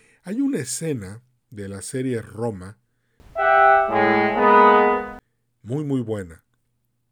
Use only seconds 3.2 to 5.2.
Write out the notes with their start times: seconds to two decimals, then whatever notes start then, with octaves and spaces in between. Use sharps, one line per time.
3.37 G4 E5 F#5 G5
3.89 A2 G#3
4.35 G#3 A#3 B3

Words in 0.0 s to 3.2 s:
Hay una escena de la serie Roma